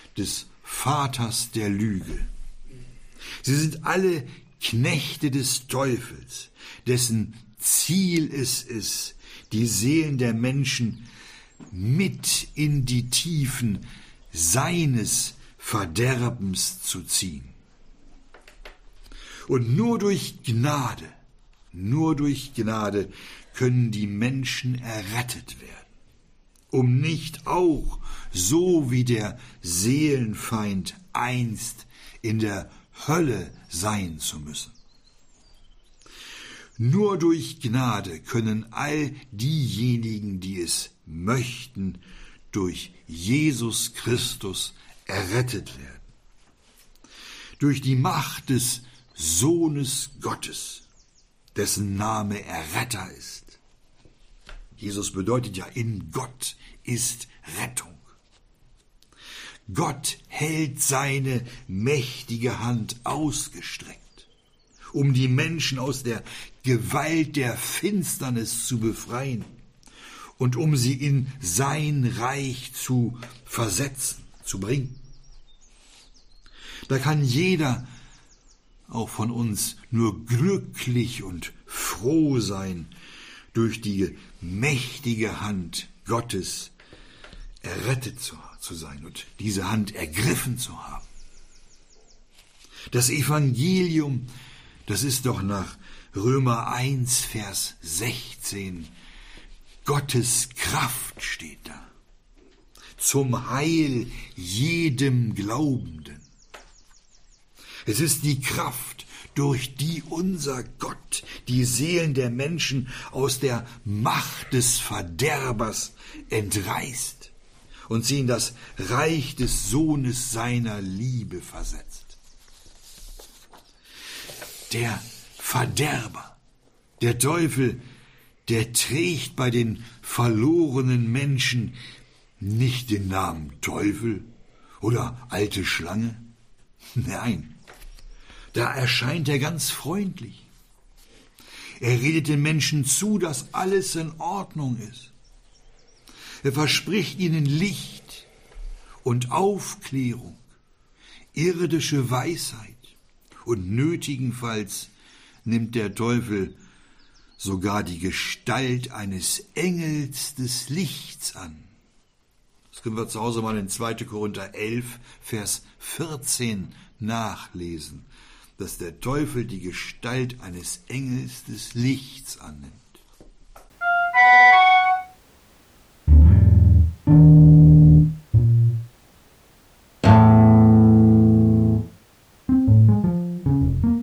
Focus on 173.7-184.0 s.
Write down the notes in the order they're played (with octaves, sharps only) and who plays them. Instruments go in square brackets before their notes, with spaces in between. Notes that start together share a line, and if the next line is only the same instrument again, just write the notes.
[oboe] F5
[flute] F#5 [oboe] B5
[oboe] C#6
[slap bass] D2 C4
E2 G#2 B2 G3
D#1 D2 D#3 D4
A#2
[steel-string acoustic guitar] E2 A2
[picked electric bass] C4
A2
G#3
F3
C#3
F1
A#3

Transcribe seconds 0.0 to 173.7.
des Vaters der Lüge. Sie sind alle Knechte des Teufels, dessen Ziel es ist, die Seelen der Menschen mit in die Tiefen seines Verderbens zu ziehen. Und nur durch Gnade, nur durch Gnade können die Menschen errettet werden, um nicht auch so wie der Seelenfeind einst in der Hölle sein zu müssen. Nur durch Gnade können all diejenigen, die es möchten, durch Jesus Christus errettet werden. Durch die Macht des Sohnes Gottes, dessen Name Erretter ist. Jesus bedeutet ja, in Gott ist Rettung. Gott hält seine mächtige Hand ausgestreckt, um die Menschen aus der Gewalt der Finsternis zu befreien und um sie in sein Reich zu versetzen, zu bringen. Da kann jeder auch von uns nur glücklich und froh sein, durch die mächtige Hand Gottes errettet zu, zu sein und diese Hand ergriffen zu haben. Das Evangelium, das ist doch nach Römer 1, Vers 16. Gottes Kraft steht da. Zum Heil jedem Glaubenden. Es ist die Kraft, durch die unser Gott die Seelen der Menschen aus der Macht des Verderbers entreißt und sie in das Reich des Sohnes seiner Liebe versetzt. Der Verderber, der Teufel, der trägt bei den verlorenen Menschen nicht den Namen Teufel oder alte Schlange. Nein, da erscheint er ganz freundlich. Er redet den Menschen zu, dass alles in Ordnung ist. Er verspricht ihnen Licht und Aufklärung, irdische Weisheit und nötigenfalls nimmt der Teufel sogar die Gestalt eines Engels des Lichts an. Das können wir zu Hause mal in 2. Korinther 11, Vers 14 nachlesen dass der Teufel die Gestalt eines Engels des Lichts annimmt.